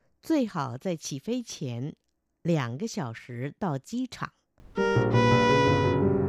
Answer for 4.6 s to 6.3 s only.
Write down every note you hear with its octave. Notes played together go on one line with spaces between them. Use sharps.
G3 A#4
A#1
A#2 B4
A#1
C#3
G1
F#2
G3